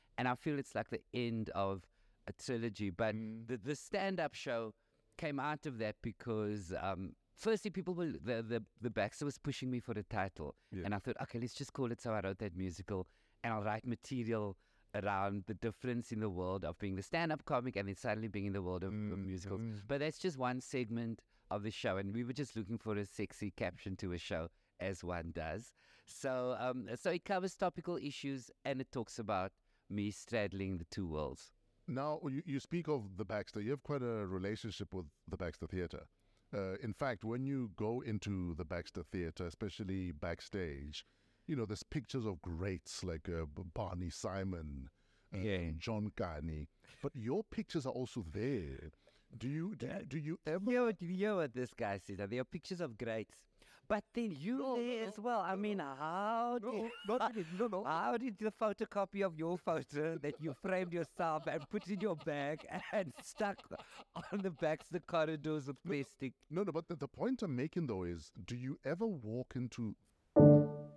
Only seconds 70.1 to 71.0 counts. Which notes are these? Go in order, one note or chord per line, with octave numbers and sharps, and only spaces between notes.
D3 A3 D4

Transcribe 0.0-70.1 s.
And I feel it's like the end of a trilogy. But the, the stand up show came out of that because um, firstly, people were the, the the Baxter was pushing me for the title, and I thought, okay, let's just call it. So I wrote that musical, and I'll write material around the difference in the world of being the stand-up comic and then suddenly being in the world of, of musicals. But that's just one segment of the show, and we were just looking for a sexy caption to a show. As one does, so um, so it covers topical issues and it talks about me straddling the two worlds. Now, you, you speak of the Baxter. You have quite a relationship with the Baxter Theatre. Uh, in fact, when you go into the Baxter Theatre, especially backstage, you know, there's pictures of greats like uh, Barney Simon, uh, Yeah. John Kani. But your pictures are also there. Do you do, you- do you ever? You what- you what this guy says? There are pictures of greats, but then you there as well. I mean, how did not really, no, no. how did the photocopy of your photo that you framed yourself and put in your bag and stuck on the backs of the corridors of plastic? No, no, but the, the point I'm making though is do you ever walk into